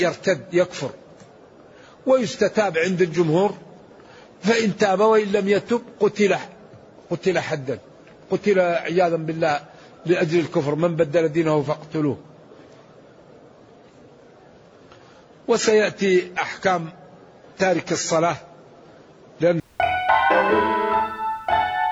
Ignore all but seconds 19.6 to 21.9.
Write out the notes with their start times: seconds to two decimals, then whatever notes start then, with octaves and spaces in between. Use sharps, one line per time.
19.80 F#5 D7
20.09 G5 A5 A#5 C6 F#6 B6
20.30 G3 E4 C5 D5 G#5 E7
20.48 G#3 A3 E4
20.92 A5 E6
21.48 F#5 G#5 A5 A6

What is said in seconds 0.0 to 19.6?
يرتد يكفر. ويستتاب عند الجمهور فإن تاب وإن لم يتب قتل قتل حدا قتل عياذا بالله لأجل الكفر من بدل دينه فاقتلوه. وسيأتي أحكام تارك الصلاة لأن